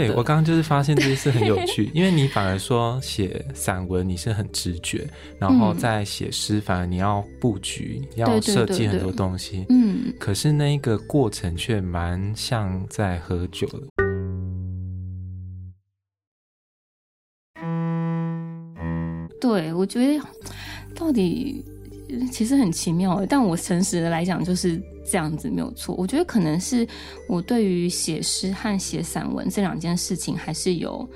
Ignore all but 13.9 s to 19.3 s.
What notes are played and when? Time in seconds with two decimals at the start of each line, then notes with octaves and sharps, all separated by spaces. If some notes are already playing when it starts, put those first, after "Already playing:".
13.99 F#2 G4 F#6 A#6
17.56 E3
18.76 E2